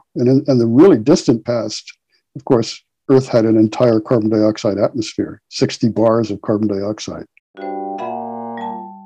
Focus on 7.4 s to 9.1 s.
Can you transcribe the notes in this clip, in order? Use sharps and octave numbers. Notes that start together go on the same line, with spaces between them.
G2 F#4 C5
A#2 E5 F#5 B5
G3 A5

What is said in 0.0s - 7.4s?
And in, in the really distant past, of course, Earth had an entire carbon dioxide atmosphere, 60 bars of carbon dioxide.